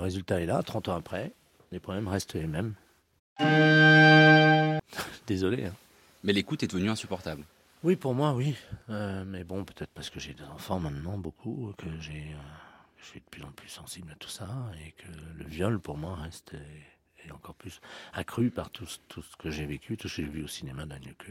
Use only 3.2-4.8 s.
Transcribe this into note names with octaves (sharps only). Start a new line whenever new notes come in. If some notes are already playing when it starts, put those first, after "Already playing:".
D#3 G5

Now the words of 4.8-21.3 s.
Désolé. Hein. Mais l'écoute est devenue insupportable. Oui, pour moi, oui. Euh, mais bon, peut-être parce que j'ai des enfants maintenant, beaucoup, que j'ai, je suis de plus en plus sensible à tout ça, et que le viol, pour moi, reste et encore plus accru par tout, tout ce que j'ai vécu, tout ce que j'ai vu au cinéma d'un que